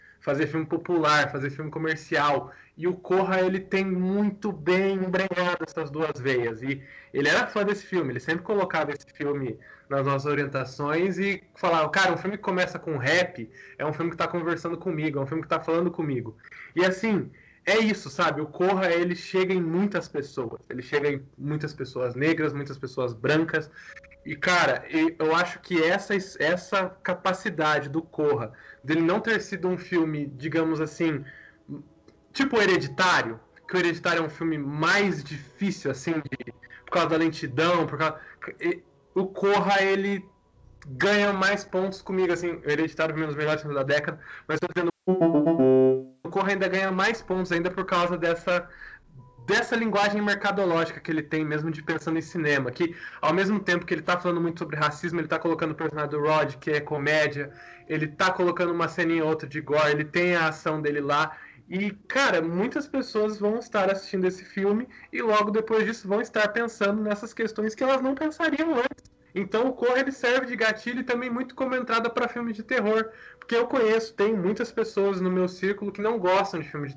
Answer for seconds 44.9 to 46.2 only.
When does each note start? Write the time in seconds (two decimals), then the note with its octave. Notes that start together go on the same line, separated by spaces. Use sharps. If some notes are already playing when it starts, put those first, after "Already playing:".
45.08 F#3
45.21 E3
45.34 D3
45.46 E3
45.59 C3